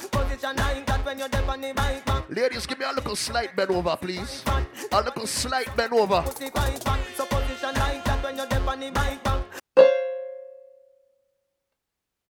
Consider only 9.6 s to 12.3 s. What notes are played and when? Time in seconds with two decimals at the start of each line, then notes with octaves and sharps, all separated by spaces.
9.77 C5 C#5 F5